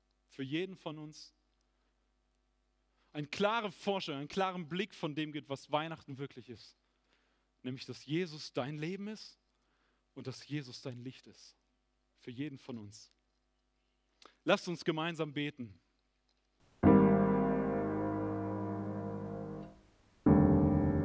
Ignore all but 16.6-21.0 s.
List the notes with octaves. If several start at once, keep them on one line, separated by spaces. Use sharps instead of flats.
G#1 G#2 D#3 G3 A#3
F1 D#2 D3 G3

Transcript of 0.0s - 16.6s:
für jeden von uns eine klare Vorstellung, einen klaren Blick von dem gibt, was Weihnachten wirklich ist. Nämlich, dass Jesus dein Leben ist und dass Jesus dein Licht ist. Für jeden von uns. Lasst uns gemeinsam beten.